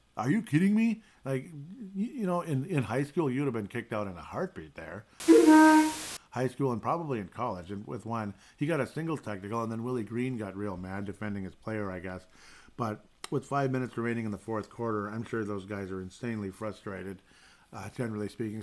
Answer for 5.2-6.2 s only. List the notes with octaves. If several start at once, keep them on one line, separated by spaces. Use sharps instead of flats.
E4
A#4
F4
D#4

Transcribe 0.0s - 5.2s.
Are you kidding me?" Like, you know, in in high school, you'd have been kicked out in a heartbeat there.